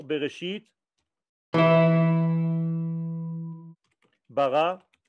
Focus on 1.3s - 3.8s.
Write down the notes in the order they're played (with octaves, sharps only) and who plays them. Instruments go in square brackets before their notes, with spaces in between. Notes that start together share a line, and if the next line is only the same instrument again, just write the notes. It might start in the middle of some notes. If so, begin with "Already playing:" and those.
[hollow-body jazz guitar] E3 E4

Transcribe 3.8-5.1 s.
bara,